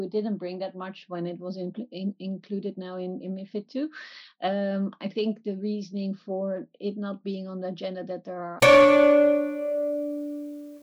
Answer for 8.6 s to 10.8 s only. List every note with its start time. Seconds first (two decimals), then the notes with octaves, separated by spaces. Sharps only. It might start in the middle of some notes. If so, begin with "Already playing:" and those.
8.62 D4 C#5